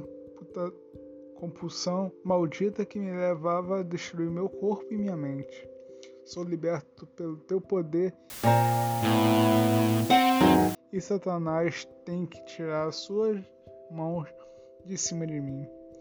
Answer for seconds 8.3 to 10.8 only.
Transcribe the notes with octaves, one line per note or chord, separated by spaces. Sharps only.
A#2 C4 D5 A#5
A2 B3 E4
C4 F#5
E2 G#2 D#3 F#3